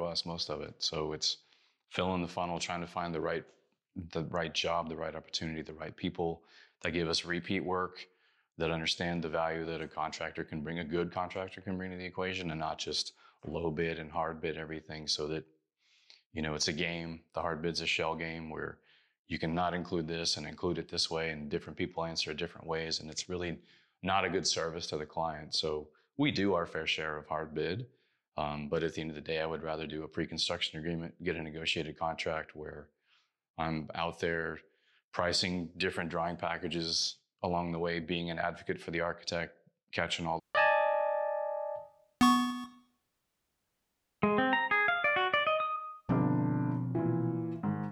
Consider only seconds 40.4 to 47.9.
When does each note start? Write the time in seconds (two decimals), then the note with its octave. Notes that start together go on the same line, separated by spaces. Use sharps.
40.55 D5 D#5 G#5 A5
42.21 B3 C#6
44.23 G#3
44.38 C4
44.53 A#5
44.71 G#4
44.88 F5
45.04 D5
45.16 F#4
45.34 D5
45.47 D#5
45.60 D#6
46.09 G1 B2 F3 C4 D4 D6
46.95 A#2 E3
47.63 G#2 D#3